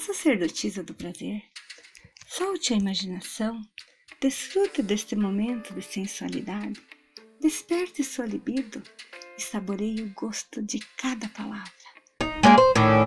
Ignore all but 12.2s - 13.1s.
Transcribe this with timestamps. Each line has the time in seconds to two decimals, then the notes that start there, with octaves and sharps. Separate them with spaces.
12.21 D#4
12.43 G#3 A#3 D4 G#4
12.58 C5
12.75 A2 D#3 C#4 D4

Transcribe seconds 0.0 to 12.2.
sacerdotisa do prazer. Solte a imaginação, desfrute deste momento de sensualidade, desperte sua libido e saboreie o gosto de cada palavra,